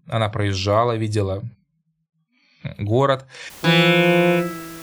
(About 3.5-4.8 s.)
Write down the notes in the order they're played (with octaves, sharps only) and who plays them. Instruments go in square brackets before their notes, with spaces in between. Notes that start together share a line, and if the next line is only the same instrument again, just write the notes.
[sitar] E3 [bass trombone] F3